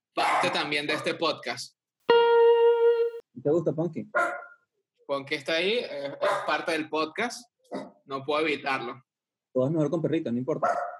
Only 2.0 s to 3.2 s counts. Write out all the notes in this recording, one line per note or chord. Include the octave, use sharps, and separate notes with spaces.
A#4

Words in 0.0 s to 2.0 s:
parte también de este podcast.